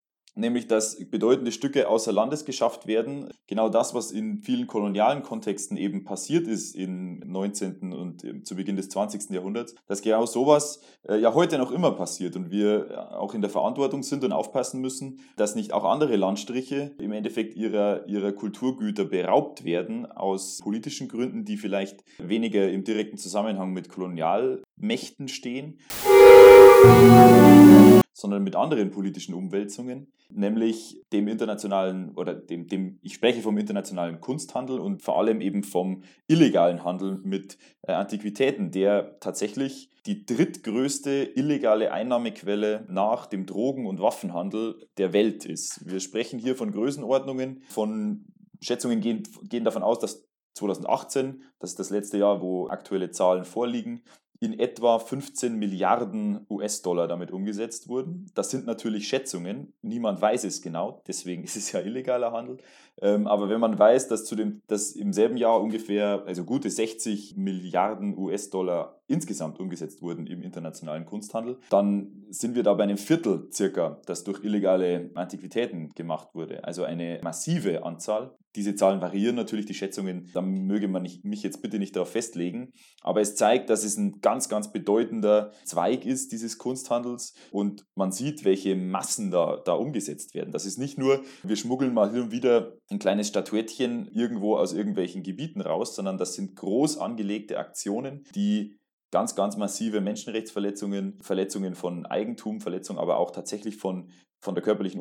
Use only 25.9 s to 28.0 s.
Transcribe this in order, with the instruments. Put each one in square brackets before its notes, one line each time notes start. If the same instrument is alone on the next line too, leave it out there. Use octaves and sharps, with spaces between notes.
[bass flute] G4 [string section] G#4 A#4 B4
[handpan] A#2 [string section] E3 B3 F#4
[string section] G3 D4
[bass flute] G#3 [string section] F#4 C#5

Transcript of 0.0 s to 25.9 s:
nämlich dass bedeutende Stücke außer Landes geschafft werden. Genau das, was in vielen kolonialen Kontexten eben passiert ist im 19. und zu Beginn des 20. Jahrhunderts, dass genau sowas äh, ja heute noch immer passiert und wir äh, auch in der Verantwortung sind und aufpassen müssen, dass nicht auch andere Landstriche im Endeffekt ihrer, ihrer Kulturgüter beraubt werden aus politischen Gründen, die vielleicht weniger im direkten Zusammenhang mit Kolonialmächten stehen,